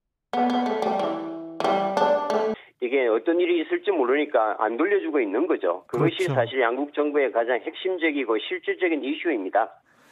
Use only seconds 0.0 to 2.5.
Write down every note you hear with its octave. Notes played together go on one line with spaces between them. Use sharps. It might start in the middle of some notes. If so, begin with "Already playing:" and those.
B3
B3
A3
G3
E3
E3
G3
D4
A3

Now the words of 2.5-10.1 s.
이게 어떤 일이 있을지 모르니까 안 돌려주고 있는 거죠. 그것이 그렇죠. 사실 양국 정부의 가장 핵심적이고 실질적인 이슈입니다.